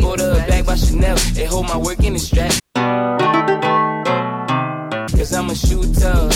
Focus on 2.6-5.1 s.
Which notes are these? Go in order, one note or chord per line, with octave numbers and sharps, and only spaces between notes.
B2 G3 B3
D#3 A3 F#4
E4
G4
D#3 A3 B4
B2 F#3 A3 C5
C3 D#3
A2